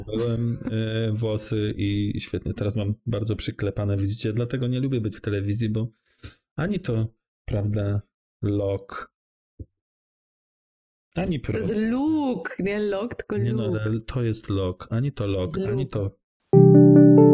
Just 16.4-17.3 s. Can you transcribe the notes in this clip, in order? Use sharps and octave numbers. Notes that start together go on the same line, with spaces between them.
C3 E3 G3 D4 G4
D4
D4
A4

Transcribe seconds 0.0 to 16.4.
Byłem e, włosy i świetnie. Teraz mam bardzo przyklepane, widzicie, dlatego nie lubię być w telewizji, bo ani to, prawda, lok, ani prosto. look, nie look, tylko Nie no, look. ale to jest lok, ani to lok, ani to